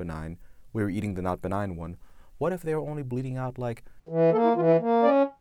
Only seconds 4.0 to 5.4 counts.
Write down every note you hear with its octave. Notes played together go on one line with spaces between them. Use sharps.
E3
A#3 A4
E4
E3 F4
E4
A#3
C#4 D5